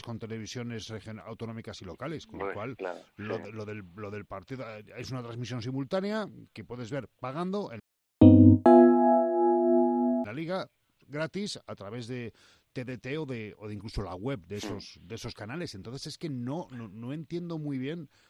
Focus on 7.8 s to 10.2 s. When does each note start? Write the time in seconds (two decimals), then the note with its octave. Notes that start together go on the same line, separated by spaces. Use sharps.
8.21 G2 B3 C4 D#4
8.66 B3 F4 E5 G#5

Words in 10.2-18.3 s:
la Liga gratis a través de TDT o de, o de incluso la web de esos, de esos canales. Entonces es que no, no, entiendo muy bien